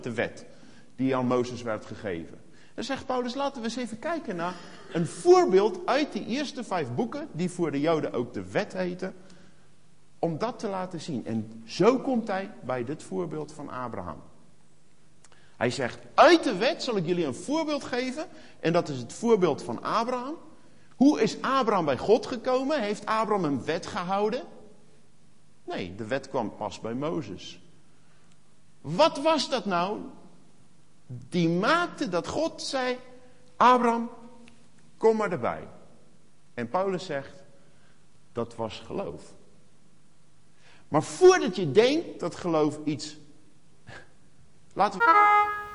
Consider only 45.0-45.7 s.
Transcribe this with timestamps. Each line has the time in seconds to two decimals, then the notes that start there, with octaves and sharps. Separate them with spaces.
45.01 A#4
45.07 E4
45.13 G#4